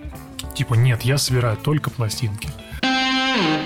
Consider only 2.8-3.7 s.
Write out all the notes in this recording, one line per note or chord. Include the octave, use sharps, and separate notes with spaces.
C4
D#3